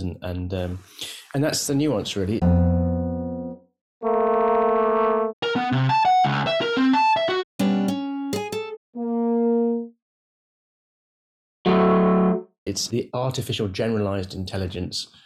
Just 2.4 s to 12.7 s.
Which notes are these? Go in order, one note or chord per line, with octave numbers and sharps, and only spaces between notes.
F2 B3 E5
A3 A#3
A#4
B3
C3
A5
F#5
C#2
E5
A#4
C4
A5
E5
F#4
B2 G3 B3 C#4 D4
C#4
G#4 G#5
A4
A#3
F#3 A3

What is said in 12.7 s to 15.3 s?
It's the artificial generalized intelligence,